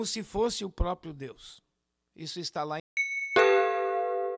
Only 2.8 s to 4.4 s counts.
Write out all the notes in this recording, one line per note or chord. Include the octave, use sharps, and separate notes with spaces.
C#7
G4 A4 B4 F5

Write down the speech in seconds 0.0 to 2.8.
se fosse o próprio Deus. Isso está lá